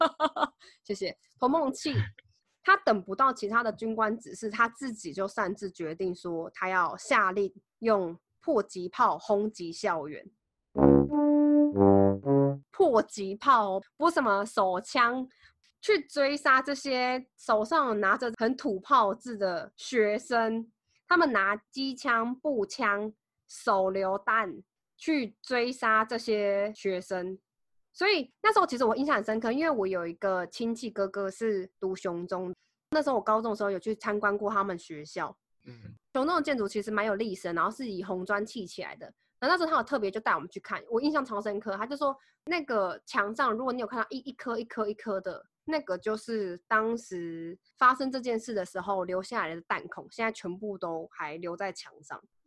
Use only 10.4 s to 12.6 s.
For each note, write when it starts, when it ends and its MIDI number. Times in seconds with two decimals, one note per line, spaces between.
10.77 10.99 37
11.12 11.66 62
11.75 12.08 43
12.25 12.48 49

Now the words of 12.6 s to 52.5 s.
迫击炮，不是什么手枪，去追杀这些手上拿着很土炮制的学生。他们拿机枪、步枪、手榴弹去追杀这些学生。所以那时候其实我印象很深刻，因为我有一个亲戚哥哥是读雄中，那时候我高中的时候有去参观过他们学校。嗯，雄中的建筑其实蛮有历史，然后是以红砖砌起来的。那那时候他有特别就带我们去看，我印象超深刻。他就说那个墙上，如果你有看到一一颗一颗一颗的，那个就是当时发生这件事的时候留下来的弹孔，现在全部都还留在墙上。